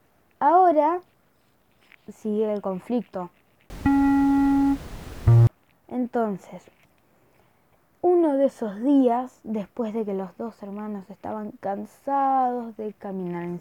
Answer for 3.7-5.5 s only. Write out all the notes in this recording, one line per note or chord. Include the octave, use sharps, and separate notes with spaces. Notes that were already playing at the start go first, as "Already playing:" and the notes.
C#4
A#2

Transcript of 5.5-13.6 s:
Entonces, uno de esos días, después de que los dos hermanos estaban cansados de caminar en